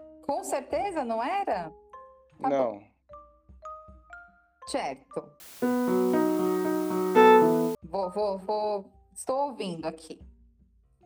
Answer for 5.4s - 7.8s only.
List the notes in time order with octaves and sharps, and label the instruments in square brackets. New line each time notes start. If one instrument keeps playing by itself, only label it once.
[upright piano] B3
F#3
D#4
F#3
D#4
F#3
[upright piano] B3 [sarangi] A4
[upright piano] E3